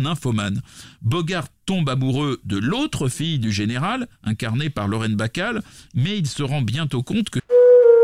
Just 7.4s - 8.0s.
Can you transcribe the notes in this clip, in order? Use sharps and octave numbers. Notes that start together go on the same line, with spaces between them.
B4
A#4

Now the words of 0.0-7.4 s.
nymphomane. Bogart tombe amoureux de l'autre fille du général, incarnée par Lorraine Bacall, mais il se rend bientôt compte que